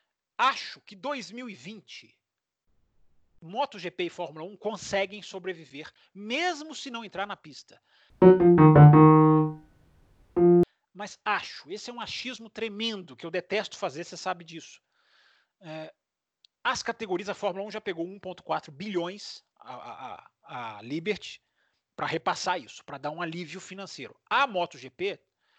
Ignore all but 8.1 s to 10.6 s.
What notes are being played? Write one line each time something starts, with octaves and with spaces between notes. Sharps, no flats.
F#3
F3
D#3
D3
D#3
F3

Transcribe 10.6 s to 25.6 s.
Mas acho, esse é um achismo tremendo que eu detesto fazer, você sabe disso. É, as categorias, a Fórmula 1 já pegou 1,4 bilhões, a, a, a Liberty, para repassar isso, para dar um alívio financeiro. A MotoGP